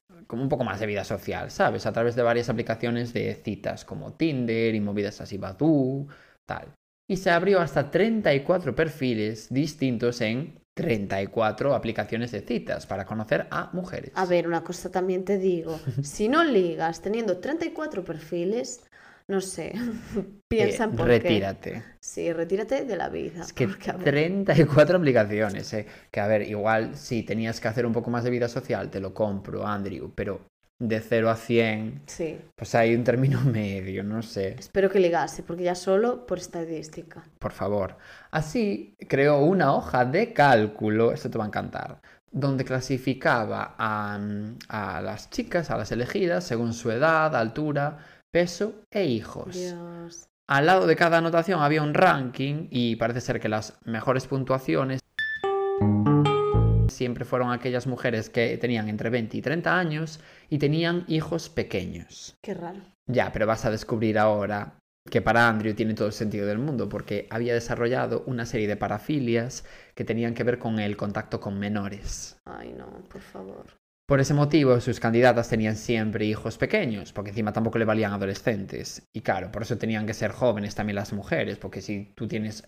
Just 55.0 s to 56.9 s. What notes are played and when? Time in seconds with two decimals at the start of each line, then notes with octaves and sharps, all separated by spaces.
55.19 A6
55.44 G4
55.81 G#2
56.06 D3
56.25 G#4
56.54 A1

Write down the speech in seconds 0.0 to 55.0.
como un poco más de vida social, ¿sabes? A través de varias aplicaciones de citas como Tinder y movidas así Badoo, tal. Y se abrió hasta 34 perfiles distintos en 34 aplicaciones de citas para conocer a mujeres. A ver, una cosa también te digo. Si no ligas teniendo 34 perfiles, no sé, piensa en Eh, por qué. retírate. Sí, retírate de la vida. Es que porque, a ver, 34 aplicaciones, eh. Que a ver, igual si tenías que hacer un poco más de vida social, te lo compro, Andrew, pero de 0 a 100, Sí. pues hay un término medio, no sé, Espero que ligase, porque ya solo por estadística. por favor. Así creó una hoja de cálculo, esto te va a encantar, donde clasificaba a, a las chicas, a las elegidas, según su edad, altura, peso e hijos. Dios. Al lado de cada anotación había un ranking y parece ser que las mejores puntuaciones